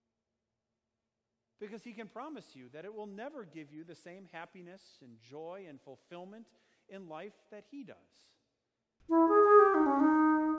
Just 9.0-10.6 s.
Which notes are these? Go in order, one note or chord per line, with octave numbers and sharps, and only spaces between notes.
E4
G#4
G#4
G4
D#4
C#4
D#4